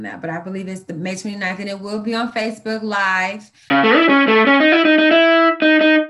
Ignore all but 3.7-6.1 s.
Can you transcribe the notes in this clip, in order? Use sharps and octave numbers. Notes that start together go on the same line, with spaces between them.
C#3
A3
E4
C#4
A3
C#4
D#4
E4
D#4
D#4
E4
D#4
D#4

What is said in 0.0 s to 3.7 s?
that, but I believe it's the May 29th and it will be on Facebook Live.